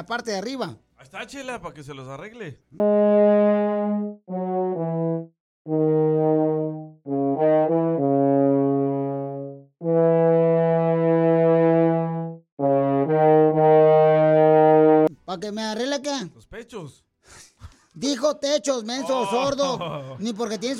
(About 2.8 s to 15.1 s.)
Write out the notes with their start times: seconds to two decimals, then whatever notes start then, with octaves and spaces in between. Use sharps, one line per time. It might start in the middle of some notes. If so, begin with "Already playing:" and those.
Already playing: G#3
4.30 F#3
4.76 E3
5.68 D#3
7.07 C#3
7.36 D#3
7.68 E3
7.99 C#3
9.83 E3
12.60 C#3
13.06 D#3
13.53 D#3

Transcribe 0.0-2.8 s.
la parte de arriba. Ahí está, Chela, para que se los arregle.